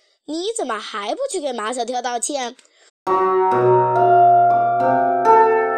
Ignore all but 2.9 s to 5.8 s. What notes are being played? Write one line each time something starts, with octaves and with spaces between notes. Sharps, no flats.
F#3
B2
F5
D6
C3
A4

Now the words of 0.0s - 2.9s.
：“你怎么还不去给马小跳道歉？”